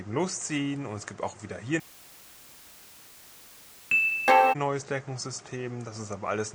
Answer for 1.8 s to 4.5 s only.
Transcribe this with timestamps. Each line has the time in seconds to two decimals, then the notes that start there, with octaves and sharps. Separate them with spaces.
3.91 E7
4.28 C4 G4 A4 G#6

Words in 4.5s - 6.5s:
ein neues Deckungssystem. Das ist aber alles